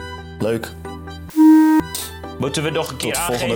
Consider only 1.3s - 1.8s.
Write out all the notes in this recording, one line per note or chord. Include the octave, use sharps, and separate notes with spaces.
D#4